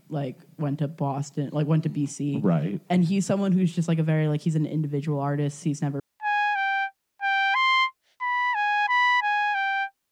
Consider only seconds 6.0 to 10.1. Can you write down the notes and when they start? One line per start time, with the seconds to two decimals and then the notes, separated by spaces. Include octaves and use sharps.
6.22 G#5
6.55 G5
7.22 G5
7.55 C6
8.21 B5
8.54 G#5
8.88 B5
9.22 G#5
9.55 G5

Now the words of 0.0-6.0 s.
like went to Boston like went to BC Right. and he's someone who's just like a very like he's an individual artist he's never